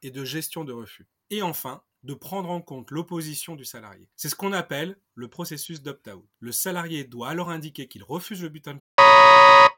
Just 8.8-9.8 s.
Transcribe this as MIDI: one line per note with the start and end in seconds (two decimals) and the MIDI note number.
8.98 9.67 73
8.98 9.67 82
8.98 9.67 83
8.98 9.67 87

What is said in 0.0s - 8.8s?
et de gestion de refus. Et enfin, de prendre en compte l'opposition du salarié. C'est ce qu'on appelle le processus d'opt-out. Le salarié doit alors indiquer qu'il refuse le bulletin de